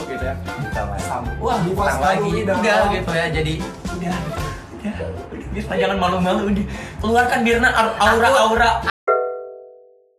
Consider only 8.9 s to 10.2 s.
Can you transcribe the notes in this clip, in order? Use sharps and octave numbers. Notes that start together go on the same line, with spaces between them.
G4 A4 B4 D#5 E5 F#5